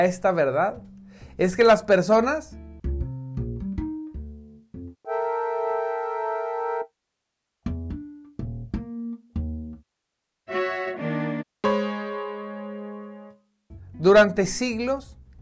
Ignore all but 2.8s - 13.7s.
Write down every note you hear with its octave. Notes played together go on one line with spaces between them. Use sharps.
C#2
C3
A#1
G3
D#4
D2
F2
A4 A#4 E5 G5
E2
D4
D#1
A#3
D#2
F#4 C#5 E5
D#3 A#3 D4
G#3 C5 C#5 B5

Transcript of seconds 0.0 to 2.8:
esta verdad, es que las personas